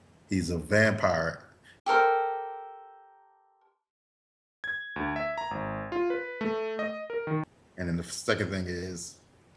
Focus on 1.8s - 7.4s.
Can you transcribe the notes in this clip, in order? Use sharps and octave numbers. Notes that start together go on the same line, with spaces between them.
G4 A4 A#4 C5
G#6
D2
E5
A#5
G#1
F4
B4
A3
D#5
A#4
D#3